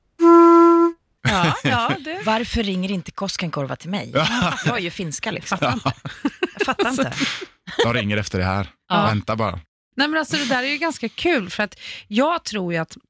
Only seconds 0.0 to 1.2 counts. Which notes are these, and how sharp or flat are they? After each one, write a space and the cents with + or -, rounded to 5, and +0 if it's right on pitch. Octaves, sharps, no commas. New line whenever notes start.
E4 +40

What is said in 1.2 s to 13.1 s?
Ja, ja, det. Varför ringer inte Koskenkorva till mig? Jag är ju finska liksom. Ja. Jag fattar inte. De ringer efter det här. Ja. Vänta bara. Nej men alltså det där är ju ganska kul för att jag tror ju att,